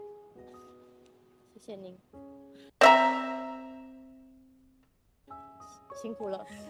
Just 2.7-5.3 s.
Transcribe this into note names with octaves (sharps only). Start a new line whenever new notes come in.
C4 E5 A#5